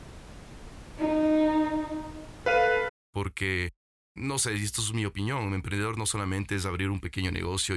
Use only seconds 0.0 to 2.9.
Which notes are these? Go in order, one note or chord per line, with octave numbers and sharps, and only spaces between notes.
D#4
A4 B4 F5 D#7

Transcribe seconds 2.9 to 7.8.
Porque, no sé, esto es mi opinión, un emprendedor no solamente es abrir un pequeño negocio